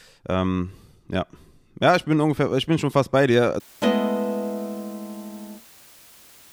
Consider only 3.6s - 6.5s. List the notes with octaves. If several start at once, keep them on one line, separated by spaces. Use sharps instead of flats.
G#3 A3 B3 E4 D#5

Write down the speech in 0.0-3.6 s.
Ähm, ja. Ja, ich bin ungefähr, ich bin schon fast bei dir.